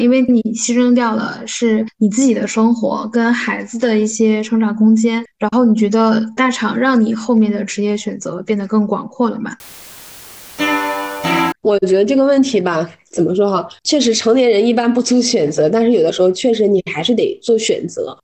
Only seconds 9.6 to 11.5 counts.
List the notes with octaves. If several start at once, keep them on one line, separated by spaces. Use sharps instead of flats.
G2 D4
E2 E4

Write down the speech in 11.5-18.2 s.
我觉得这个问题吧。怎么说哈？确实，成年人一般不做选择，但是有的时候确实你还是得做选择。